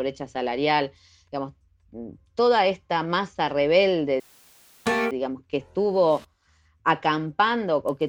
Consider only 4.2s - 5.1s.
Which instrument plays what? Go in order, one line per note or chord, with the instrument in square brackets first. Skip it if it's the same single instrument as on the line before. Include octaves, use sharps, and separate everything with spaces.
[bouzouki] A3 [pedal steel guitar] A#3 G4